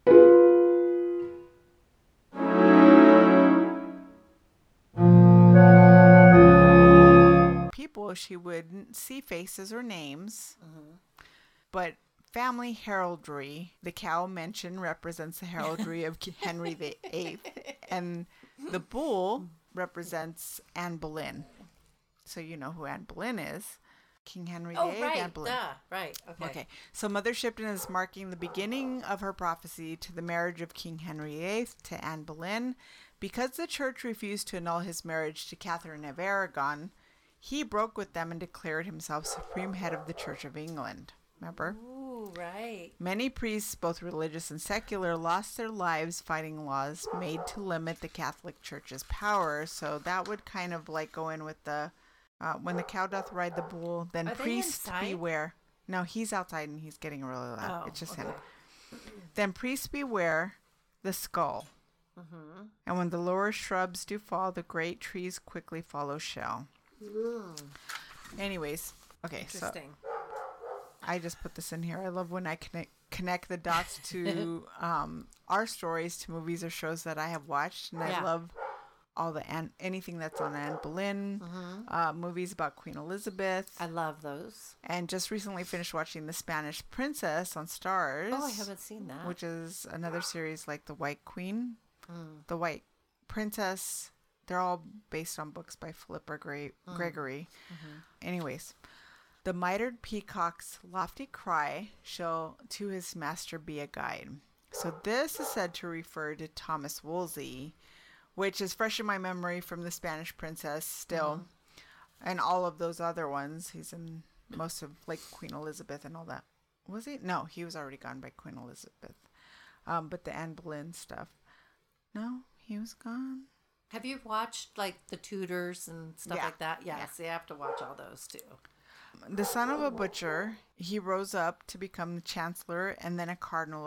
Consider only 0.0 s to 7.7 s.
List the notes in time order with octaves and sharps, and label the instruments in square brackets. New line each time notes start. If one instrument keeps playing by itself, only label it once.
[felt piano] F4 G#4 B4
[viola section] F#3 A3 C#4 D#4 E4
[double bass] A#2 F3
[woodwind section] C#5 F#5
[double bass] C#2 F3 [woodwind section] F4 C#5 D#6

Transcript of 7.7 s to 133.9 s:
people, she wouldn't see faces or names. Mm-hmm. But family heraldry, the cow mentioned represents the heraldry of Henry VIII, and the bull represents Anne Boleyn. So you know who Anne Boleyn is. King Henry Oh, VIII, right. Anne Boleyn. Duh. Right. Okay. Okay, so Mother Shipton is marking the beginning of her prophecy to the marriage of King Henry VIII to Anne Boleyn. Because the church refused to annul his marriage to Catherine of Aragon, he broke with them and declared himself supreme head of the Church of England. Remember? Ooh, right. Many priests, both religious and secular, lost their lives fighting laws made to limit the Catholic Church's power. So that would kind of like go in with the uh, when the cow doth ride the bull, then Are they priest beware. No, he's outside and he's getting really loud. Oh, it's just okay. him. Then priest beware the skull. Mm-hmm. And when the lower shrubs do fall, the great trees quickly follow shell. Anyways, okay, so I just put this in here. I love when I connect connect the dots to um, our stories to movies or shows that I have watched, and I love all the Anne, anything that's on Anne Boleyn, uh, movies about Queen Elizabeth, Mm-hmm. I love those. and just recently finished watching The Spanish Princess on Starz. Oh, I haven't seen that. Which is another series like The White Queen, Hmm. The White Princess. They're all based on books by Philippa Gre- Hmm. Gregory. Mm-hmm. Anyways, the mitred peacock's lofty cry shall to his master be a guide. So this is said to refer to Thomas Wolsey, which is fresh in my memory from the Spanish Princess still, Mm-hmm. and all of those other ones. He's in most of like Queen Elizabeth and all that. Was he? No, he was already gone by Queen Elizabeth. Um, but the Anne Boleyn stuff. No, he was gone. Have you watched like the Tudors and stuff Yeah. like that? Yeah. Yes, you have to watch all those too. The son of a butcher, he rose up to become the chancellor and then a cardinal